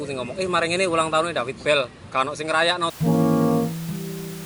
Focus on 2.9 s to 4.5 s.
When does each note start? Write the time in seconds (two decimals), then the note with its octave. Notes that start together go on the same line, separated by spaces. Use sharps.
3.00 G#2 D#3 E3 A#3 C#4
3.89 G3